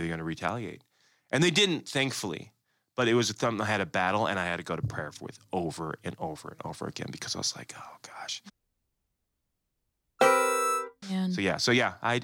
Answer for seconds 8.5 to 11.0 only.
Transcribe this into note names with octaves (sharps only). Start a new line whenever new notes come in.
C4 G4 A#4 B4 E6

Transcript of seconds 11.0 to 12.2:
Man. So yeah, so yeah, I,